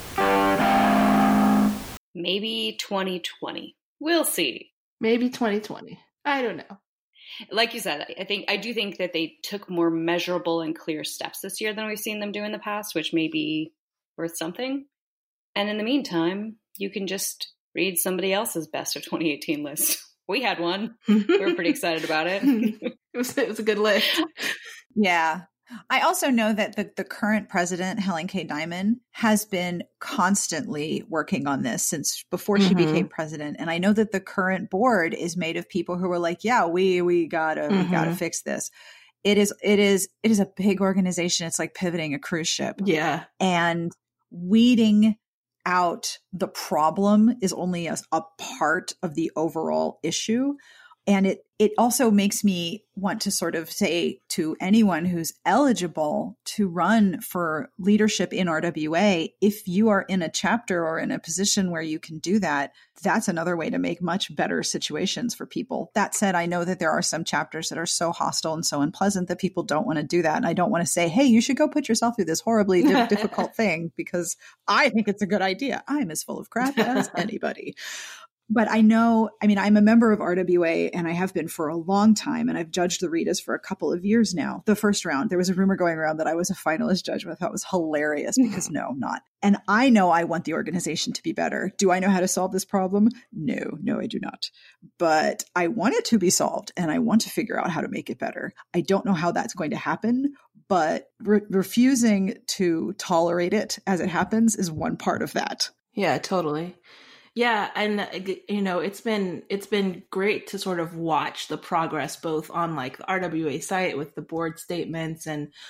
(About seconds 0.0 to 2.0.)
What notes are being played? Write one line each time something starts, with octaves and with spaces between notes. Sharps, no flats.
G2 G4
G#3 C4 E4 F5 G5